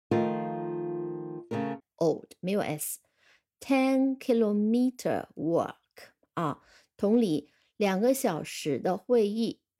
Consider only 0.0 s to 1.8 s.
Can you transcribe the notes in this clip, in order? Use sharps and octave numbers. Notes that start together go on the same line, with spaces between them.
D#3 F3 A3 F4 A#4
C#3 A3 C4 A#4